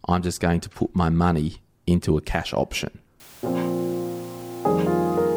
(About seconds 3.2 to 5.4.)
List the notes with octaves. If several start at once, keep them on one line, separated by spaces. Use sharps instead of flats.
A#2 F3 C4
F2 D#3 G3 A#3 G#4
F4
A#4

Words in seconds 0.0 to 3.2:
I'm just going to put my money into a cash option